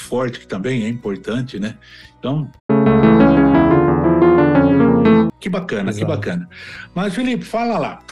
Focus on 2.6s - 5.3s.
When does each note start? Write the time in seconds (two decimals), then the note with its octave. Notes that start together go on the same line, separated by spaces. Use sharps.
2.69 C#3 A3
2.86 C#2 A3
3.03 E3 A3
3.20 C#2 C#4
3.37 C#3 C#4
3.53 E2 E4
3.71 D3 F4
3.88 E2
4.04 F3 E4
4.21 E2 F4
4.38 D3 D4
4.55 F2 C#4
4.72 C#3
4.80 A#3
4.88 F2
5.05 E3 A3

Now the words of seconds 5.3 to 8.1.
que bacana, Exato. que bacana. Mas, Felipe, fala lá,